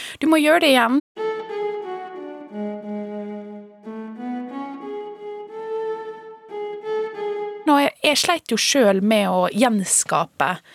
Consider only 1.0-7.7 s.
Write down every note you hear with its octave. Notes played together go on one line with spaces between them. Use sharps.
A4
G#4
F#4
D4
G#3
G#3
A3
B3
C#4
G#4
G#4
A4
G#4
A4
G#4